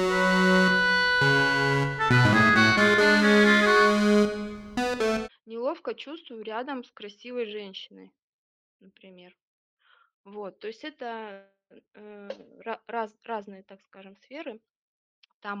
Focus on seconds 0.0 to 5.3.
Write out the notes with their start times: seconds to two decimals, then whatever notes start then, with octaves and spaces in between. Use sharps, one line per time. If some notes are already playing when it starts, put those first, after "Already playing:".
Already playing: F#3
0.11 B4
1.21 C#3
1.99 A4
2.10 B2 B4
2.25 G#2
2.33 A2 G#4
2.55 A2 F#4
2.77 G#3 F4
2.99 G#3 D4
3.22 C#4
3.44 F4
3.61 G#4
3.66 F#4
4.77 B3
5.00 A3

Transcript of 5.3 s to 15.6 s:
неловко чувствую рядом с красивой женщиной, например. Вот, то есть это, э, ра раз разные, так скажем, сферы. Там,